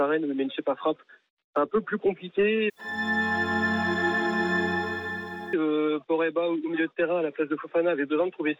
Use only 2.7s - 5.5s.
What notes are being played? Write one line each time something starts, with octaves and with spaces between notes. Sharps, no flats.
F#2 A3 F4 G#5 A6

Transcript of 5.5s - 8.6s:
Euh, Poreba au milieu de terrain à la place de Fofana avait besoin de trouver